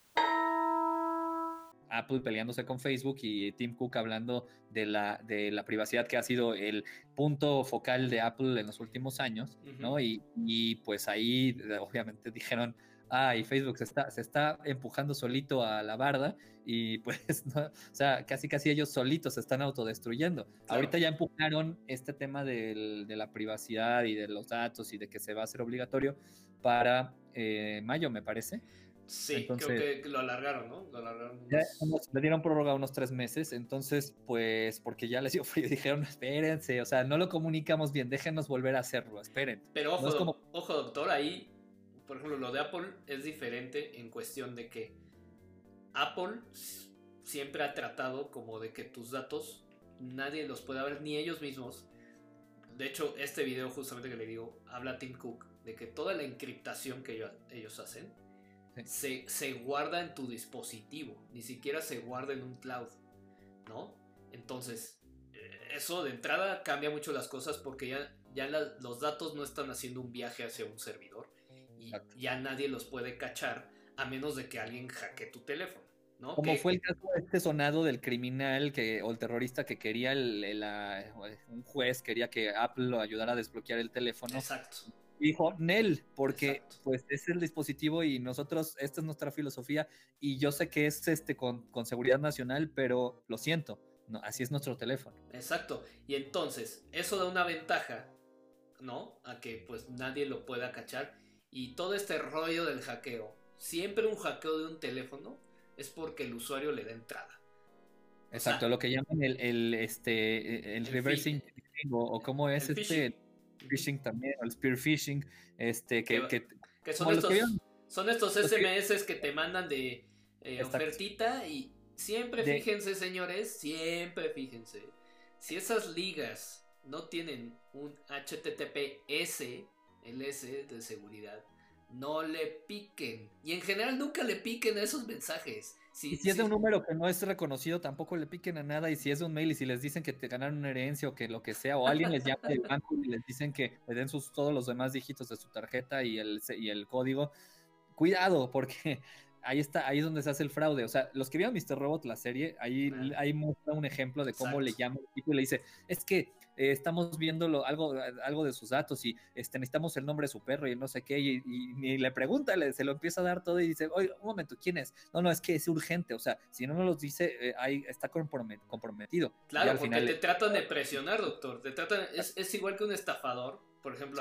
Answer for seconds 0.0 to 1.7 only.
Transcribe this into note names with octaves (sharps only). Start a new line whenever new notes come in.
E4 A#5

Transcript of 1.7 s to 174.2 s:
Apple peleándose con Facebook y Tim Cook hablando de la, de la privacidad que ha sido el punto focal de Apple en los últimos años, ¿no? Y, y pues ahí obviamente dijeron, ah, y Facebook se está, se está empujando solito a la barda y pues, no, o sea, casi casi ellos solitos se están autodestruyendo. Ahorita ya empujaron este tema de la privacidad y de los datos y de que se va a hacer obligatorio para eh, mayo, me parece. Sí, creo que lo alargaron, ¿no? Lo alargaron. le dieron prórroga unos tres meses, entonces, pues, porque ya les dio frío, dijeron, espérense, o sea, no lo comunicamos bien, déjenos volver a hacerlo, esperen. Pero ojo, ojo, doctor, ahí por ejemplo, lo de Apple es diferente en cuestión de que Apple siempre ha tratado como de que tus datos nadie los pueda ver, ni ellos mismos. De hecho, este video justamente que le digo, habla a Tim Cook de que toda la encriptación que ellos, hacen se, se, guarda en tu dispositivo, ni siquiera se guarda en un cloud, ¿no? Entonces, eh, eso de entrada cambia mucho las cosas porque ya, ya los datos no están haciendo un viaje hacia un servidor, y ya nadie los puede cachar a menos de que alguien hackee tu teléfono. ¿no? Como fue el caso este sonado del criminal que, o el terrorista que quería un juez quería que Apple lo ayudara a desbloquear el teléfono. Exacto. dijo, Nel, porque pues es el dispositivo y nosotros, esta es nuestra filosofía y yo sé que es este con, con seguridad nacional, pero lo siento, no, así es nuestro teléfono. Exacto. Y entonces, eso da una ventaja, ¿no? A que pues nadie lo pueda cachar y todo este rollo del hackeo, siempre un hackeo de un teléfono es porque el usuario le da entrada. Exacto, lo que llaman el, este, el, reversing o, cómo es este phishing. también, el spear phishing, este, que, que, son, estos, son estos SMS que... te mandan de eh, ofertita y siempre fíjense, señores, siempre fíjense, si esas ligas no tienen un HTTPS, el S de seguridad, no le piquen. Y en general nunca le piquen a esos mensajes. Si, si es de un número que no es reconocido, tampoco le piquen a nada. Y si es de un mail y si les dicen que te ganaron una herencia o que lo que sea, o alguien les llama del banco y les dicen que le den sus, todos los demás dígitos de su tarjeta y el, y el código, cuidado, porque ahí está, ahí es donde se hace el fraude. O sea, los que vieron Mr. Robot, la serie, ahí, ahí muestra un ejemplo de cómo le llama el tipo y le dice, es que eh, estamos viendo algo, algo de sus datos y este, necesitamos el nombre de su perro y no sé qué, y, y, le pregunta, se lo empieza a dar todo y dice, oye, un momento, ¿quién es? No, no, es que es urgente, o sea, si no nos los dice, eh, ahí está comprometido. Claro, porque final... te tratan de presionar, doctor, te tratan, es, es igual que un estafador, por ejemplo,